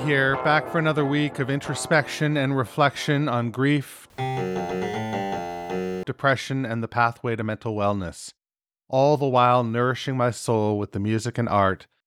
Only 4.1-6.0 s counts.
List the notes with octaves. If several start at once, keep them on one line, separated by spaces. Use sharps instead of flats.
C3
F#2
F2
F#2
G#2
A2
G2
F2
F#2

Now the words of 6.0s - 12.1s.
depression, and the pathway to mental wellness, all the while nourishing my soul with the music and art